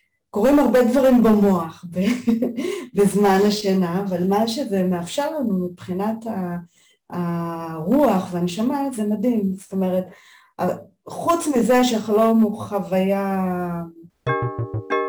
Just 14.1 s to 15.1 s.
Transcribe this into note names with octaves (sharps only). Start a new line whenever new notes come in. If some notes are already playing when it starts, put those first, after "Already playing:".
C3 D4 G4 A#4 D#5
B2
A#2
A2
D4 G4 A#4 D#5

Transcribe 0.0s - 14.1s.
קורים הרבה דברים במוח בזמן השינה, אבל מה שזה מאפשר לנו מבחינת הרוח והנשמה זה מדהים, זאת אומרת, חוץ מזה שהחלום הוא חוויה